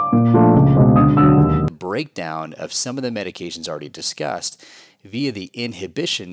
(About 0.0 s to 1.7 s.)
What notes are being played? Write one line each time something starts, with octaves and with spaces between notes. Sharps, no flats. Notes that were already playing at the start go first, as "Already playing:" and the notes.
Already playing: D6
A#2
F3 A3 D4 F4
C#2
B2 G#3 C4
D2 D#6
D3 F#3 E6
D#2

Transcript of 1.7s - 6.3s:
breakdown of some of the medications already discussed via the inhibition